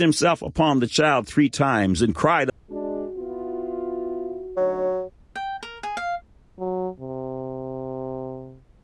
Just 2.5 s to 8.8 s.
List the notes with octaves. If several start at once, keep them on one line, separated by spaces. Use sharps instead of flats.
G#3 D4 F#4
B3 E4 F4
D2 F#3 D#4 C#5
G5
A#4
G#4
F5
F#3
C3